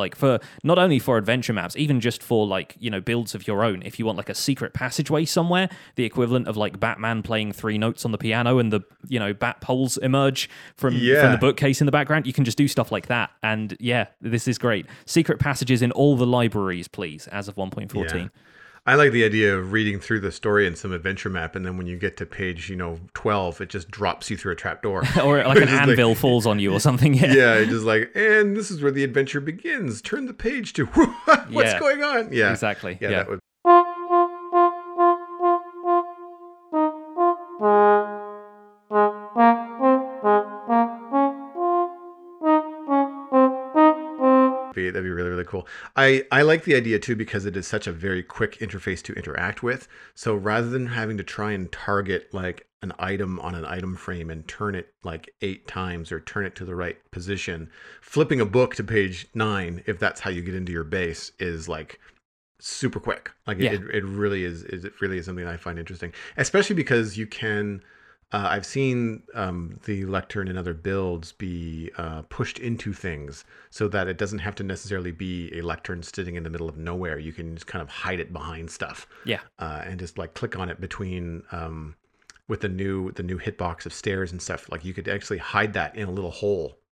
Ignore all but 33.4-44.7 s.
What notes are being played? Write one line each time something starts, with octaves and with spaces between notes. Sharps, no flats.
F4
F4
F4
F4
F4
F4
D#4
F4
G#3
G#3
A#3
C4
G#3
A#3
C#4
F4
D#4
C#4
C4
D#4
C4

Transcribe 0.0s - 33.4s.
Like for not only for adventure maps, even just for like you know builds of your own. If you want like a secret passageway somewhere, the equivalent of like Batman playing three notes on the piano and the you know bat poles emerge from from the bookcase in the background, you can just do stuff like that. And yeah, this is great. Secret passages in all the libraries, please, as of 1.14. Yeah. I like the idea of reading through the story in some adventure map, and then when you get to page, you know, twelve, it just drops you through a trap door, or like an is like- anvil falls on you or something. Yeah. yeah, it's just like, and this is where the adventure begins. Turn the page to what's Yeah. going on? Yeah, Exactly, Yeah, yeah. that would